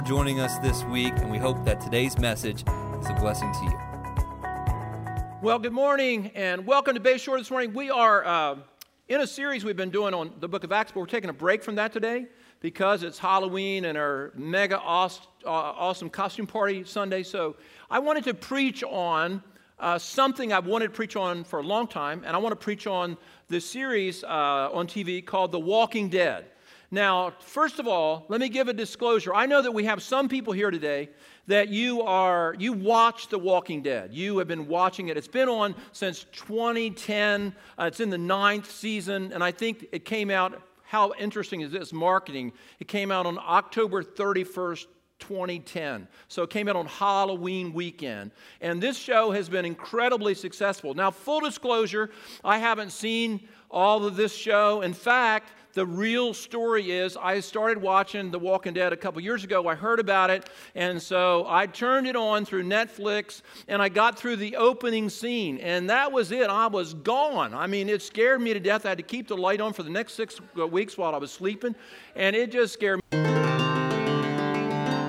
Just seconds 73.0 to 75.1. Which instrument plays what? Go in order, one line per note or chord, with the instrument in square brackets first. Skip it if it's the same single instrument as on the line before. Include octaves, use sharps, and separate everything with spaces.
[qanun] D#3 C5
C4 A4
A#4
C3 A5
C4 A#5
C3
A3
D3
D3
G3
A3
D3
C4
A#5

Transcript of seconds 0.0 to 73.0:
joining us this week, and we hope that today's message is a blessing to you. Well, good morning, and welcome to Bayshore this morning. We are uh, in a series we've been doing on the book of Acts, but we're taking a break from that today because it's Halloween and our mega uh, awesome costume party Sunday. So I wanted to preach on uh, something I've wanted to preach on for a long time, and I want to preach on this series uh, on TV called The Walking Dead. Now, first of all, let me give a disclosure. I know that we have some people here today that you are you watch The Walking Dead. You have been watching it. It's been on since 2010. Uh, it's in the ninth season, and I think it came out how interesting is this marketing? It came out on October 31st, 2010. So it came out on Halloween weekend. And this show has been incredibly successful. Now, full disclosure, I haven't seen all of this show. In fact, the real story is I started watching The Walking Dead a couple years ago. I heard about it, and so I turned it on through Netflix and I got through the opening scene, and that was it. I was gone. I mean, it scared me to death. I had to keep the light on for the next six weeks while I was sleeping, and it just scared